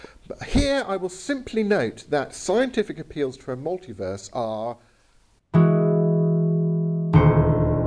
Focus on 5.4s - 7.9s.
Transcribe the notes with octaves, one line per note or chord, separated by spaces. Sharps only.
E3 G#3 F#4
D#1 D2 C5 C#7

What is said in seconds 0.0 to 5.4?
But here I will simply note that scientific appeals to a multiverse are